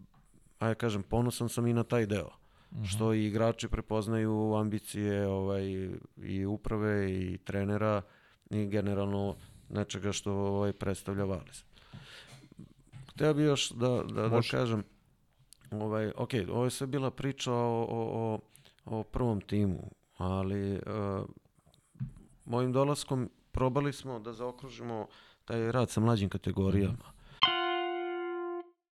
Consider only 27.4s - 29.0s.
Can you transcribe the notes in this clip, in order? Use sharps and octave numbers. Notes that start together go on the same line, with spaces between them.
F4 F#5 C6